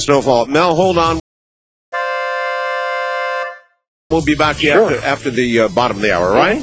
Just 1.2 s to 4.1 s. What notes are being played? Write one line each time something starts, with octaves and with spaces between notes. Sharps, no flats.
C5 D5 F5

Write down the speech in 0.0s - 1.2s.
snowfall. Mel, hold on.